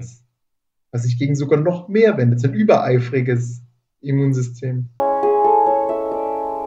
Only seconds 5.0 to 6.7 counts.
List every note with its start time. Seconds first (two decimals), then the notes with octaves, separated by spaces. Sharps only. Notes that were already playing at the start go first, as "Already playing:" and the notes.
Already playing: G#3 C#4 E4 C#5
5.23 G#4
5.44 A4
5.66 C#5
5.89 E5
6.11 D5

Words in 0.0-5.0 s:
Das, was sich gegen sogar noch mehr wendet, ein übereifriges Immunsystem.